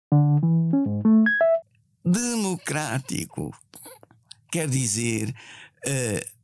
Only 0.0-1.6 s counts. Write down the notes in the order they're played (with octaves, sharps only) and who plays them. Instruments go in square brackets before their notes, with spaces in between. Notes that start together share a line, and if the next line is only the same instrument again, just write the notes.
[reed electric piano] D3
E3
C#4
G#2
A3
G#6
E5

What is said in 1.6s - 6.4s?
democrático. Quer dizer, uh,